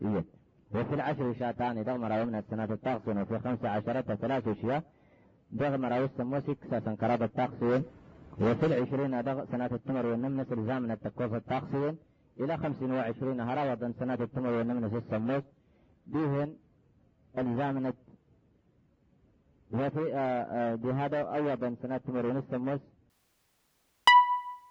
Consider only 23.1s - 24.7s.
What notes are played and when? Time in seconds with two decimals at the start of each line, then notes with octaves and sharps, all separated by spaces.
24.07 B5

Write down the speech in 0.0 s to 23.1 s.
إيه. وفي العشر شاتان دغمر ومن السنة التقسين وفي خمس عشرة ثلاث أشياء دغمر والسموس كساسا. كراد التقسين وفي العشرين دغ سنة التمر والنمنس الزامن التكوف التقسين إلى خمس وعشرين هراوضا سنة التمر والنمنس السموس. بهن الزامنة وفي بهذا أوضا سنة التمر والنمنس